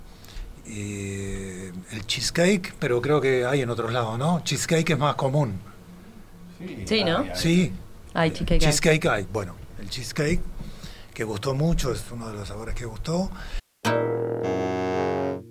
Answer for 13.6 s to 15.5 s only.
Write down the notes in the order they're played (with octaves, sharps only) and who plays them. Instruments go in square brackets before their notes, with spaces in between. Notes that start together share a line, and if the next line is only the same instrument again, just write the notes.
[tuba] E1 [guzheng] A#2 D#4 E4
[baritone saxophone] F#2
[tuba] C#3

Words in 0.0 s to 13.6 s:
eh, el cheesecake, pero creo que hay en otros lados, ¿no? Cheesecake es más común. Sí, ¿no? Sí, Ay, cheesecake. Cheesecake hay. Bueno, el cheesecake, que gustó mucho, es uno de los sabores que gustó.